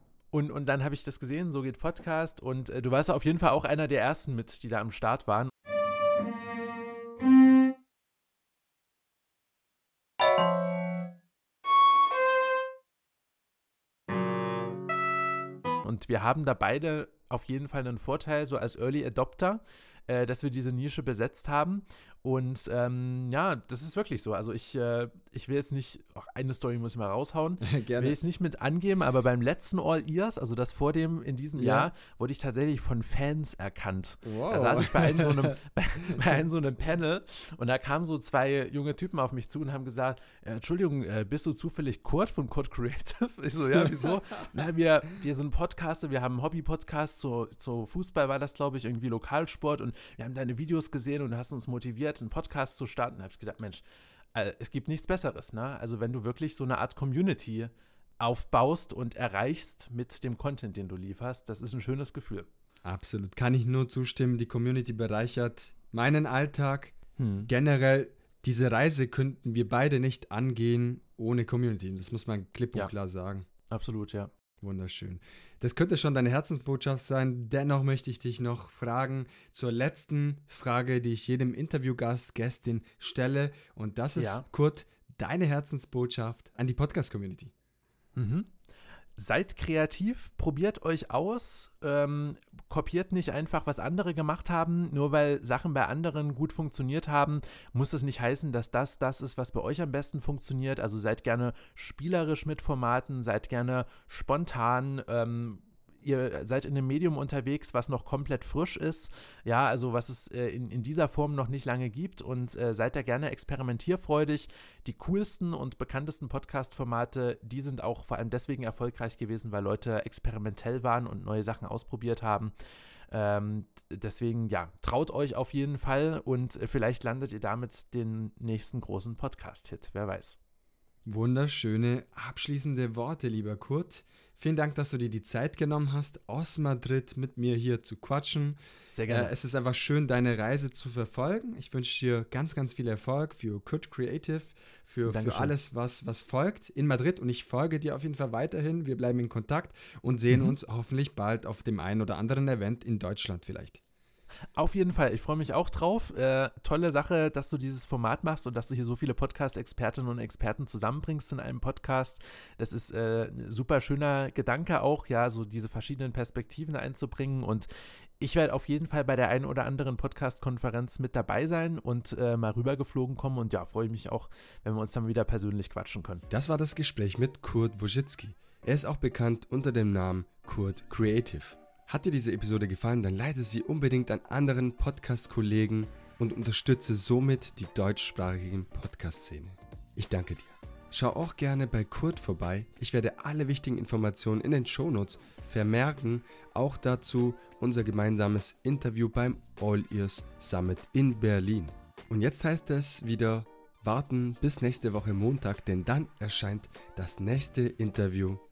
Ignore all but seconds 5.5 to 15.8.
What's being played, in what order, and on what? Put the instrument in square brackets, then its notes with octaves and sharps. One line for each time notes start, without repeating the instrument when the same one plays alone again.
[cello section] D5
A#3
C4
[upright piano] C#5 E5 F#5 [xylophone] D#5 B5 [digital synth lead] G5
[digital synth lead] F3 [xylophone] C6
[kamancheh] C#6
C5
[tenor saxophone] A#2 [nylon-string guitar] C#3 F#3
[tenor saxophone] E5
[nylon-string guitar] E3 [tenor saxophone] B3